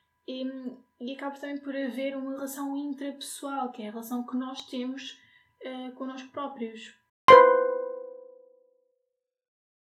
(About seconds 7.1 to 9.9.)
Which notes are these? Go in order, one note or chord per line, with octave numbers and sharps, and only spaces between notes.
B4 C5 C6